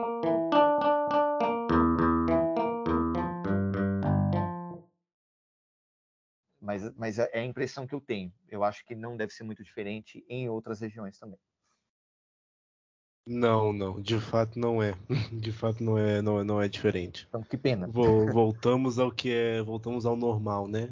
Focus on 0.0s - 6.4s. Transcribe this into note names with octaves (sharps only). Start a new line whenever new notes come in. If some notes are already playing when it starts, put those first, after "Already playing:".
Already playing: A#3
E3
D4
D4
D4
A#3
E2
E2
E3
A#3
E2
F3
G2
G2
G1
F3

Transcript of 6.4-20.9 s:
Mas, mas é a impressão que eu tenho. Eu acho que não deve ser muito diferente em outras regiões também. Não, não, de fato não é. De fato não é, não, não é diferente. Então, que pena. voltamos ao que é, voltamos ao normal, né?